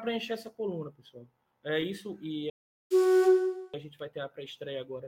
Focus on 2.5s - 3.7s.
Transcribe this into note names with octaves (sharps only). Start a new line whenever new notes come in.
F#4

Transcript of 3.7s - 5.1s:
a gente vai ter a pré-estreia agora